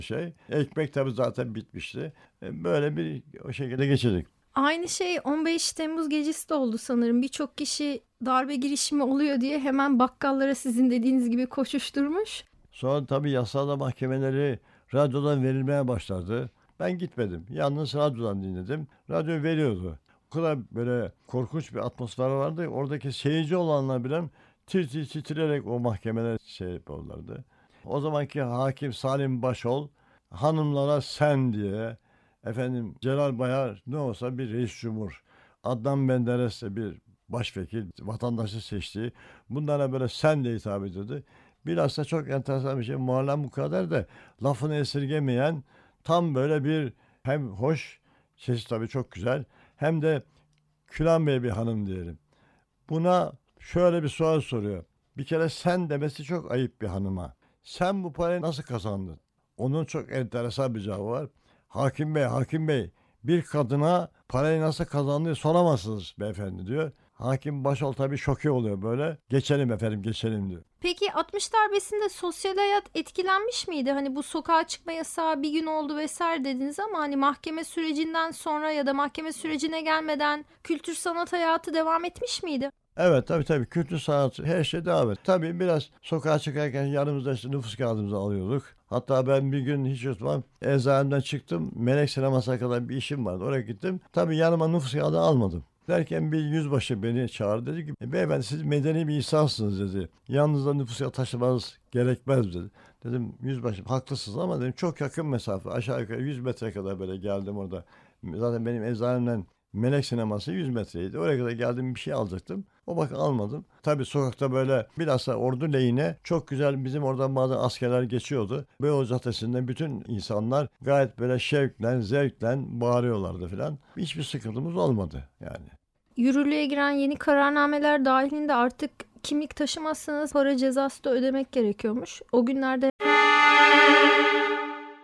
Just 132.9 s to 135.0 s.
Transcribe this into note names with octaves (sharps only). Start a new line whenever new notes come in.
D4 G#4